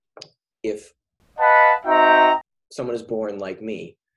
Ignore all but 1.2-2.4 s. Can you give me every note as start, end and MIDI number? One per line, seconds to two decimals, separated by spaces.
1.39 1.73 71
1.39 1.73 75
1.39 1.73 77
1.39 1.73 78
1.39 1.73 81
1.39 1.73 83
1.86 2.31 60
1.86 2.31 63
1.86 2.31 66
1.86 2.31 76
1.86 2.31 79
1.86 2.31 82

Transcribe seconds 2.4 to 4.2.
someone is born like me